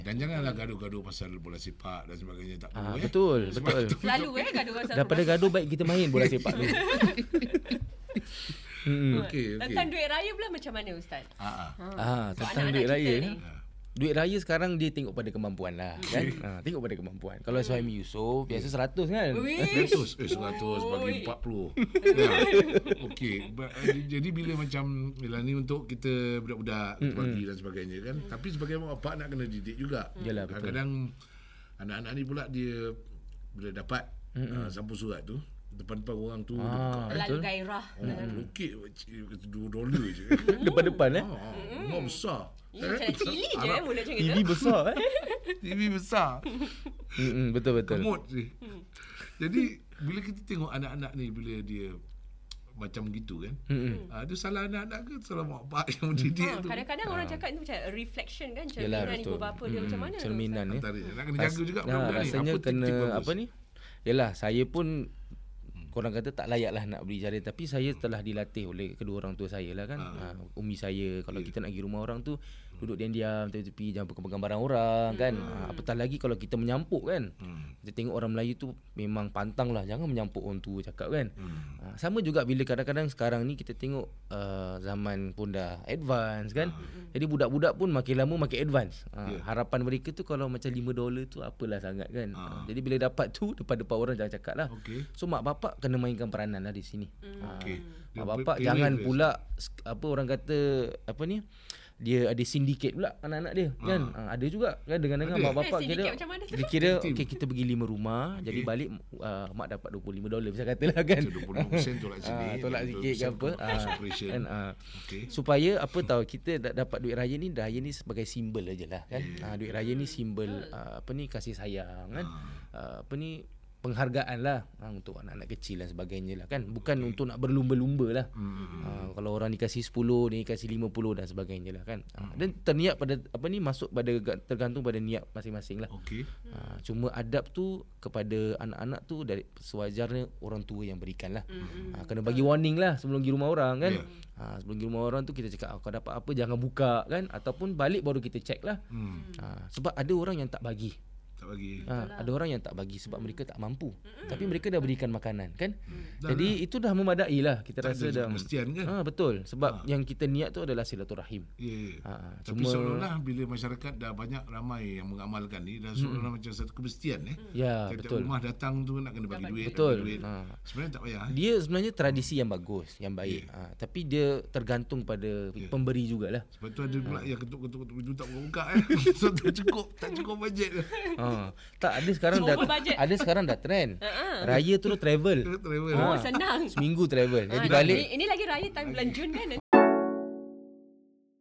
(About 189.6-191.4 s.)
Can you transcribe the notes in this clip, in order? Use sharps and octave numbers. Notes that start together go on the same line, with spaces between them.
A3 C#4 E4 F#4 A5